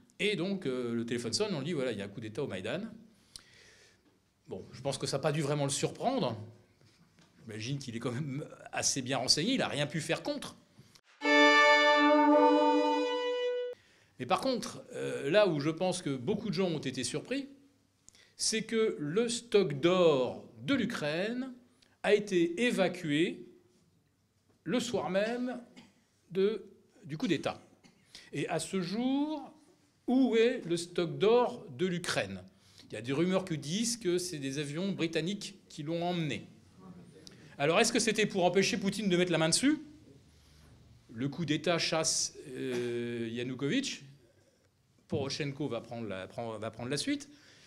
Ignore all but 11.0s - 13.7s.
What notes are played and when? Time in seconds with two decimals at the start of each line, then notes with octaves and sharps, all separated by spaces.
11.22 D4 A4 D5
12.35 B4